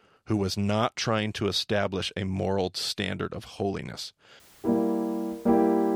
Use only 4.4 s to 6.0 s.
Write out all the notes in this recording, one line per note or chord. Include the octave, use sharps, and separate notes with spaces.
G3 A#3 E4 G4
G3 A#3 E4 G4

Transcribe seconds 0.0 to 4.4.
who was not trying to establish a moral standard of holiness,